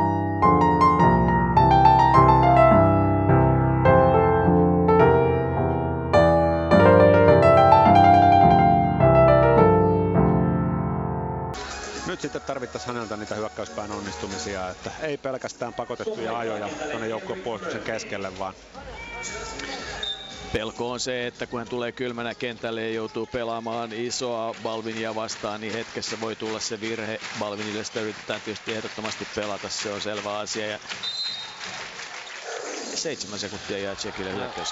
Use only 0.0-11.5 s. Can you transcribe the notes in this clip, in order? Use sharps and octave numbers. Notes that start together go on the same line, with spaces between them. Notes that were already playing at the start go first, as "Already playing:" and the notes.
Already playing: G2 E3 A#5
E2 D3 F3 C6
A#5
C6
C2 A#2 F3 A#5
A#5
C2 C3 E3 A5
G5
A5
A#5
C2 C3 E3 C6
A5
F5
E5
G2 E3
C2 C3 E3
F2 C3 E3 C5
A4
F2 D3 F3
A4
E2 C3 E3 A#4
E2 C3 E3
E2 E3 D5
G2 F3 D5
A#4
C5
D5
A#4
F2 C3 E3 D5
E5
G5
A5
G2 E3 F5
G5
F5
G5
F5
G5
D2 C3 F3 F5
G5
F5
C2 C3 E3 E5
E5
D5
A#4
G2 F3 A4
D2 C3 F3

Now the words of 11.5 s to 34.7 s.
Nyt sitten tarvittaisiin häneltä niitä hyökkäyspään onnistumisia, että ei pelkästään pakotettuja ajoja tuonne joukkuepuolustuksen keskelle, vaan pelko on se, että kun hän tulee kylmänä kentälle ja joutuu pelaamaan isoa Balvinia vastaan, niin hetkessä voi tulla se virhe. Balvinille sitä yritetään tietysti ehdottomasti pelata, se on selvä asia. Ja seitsemän sekuntia jää Tsekille hyökkäys.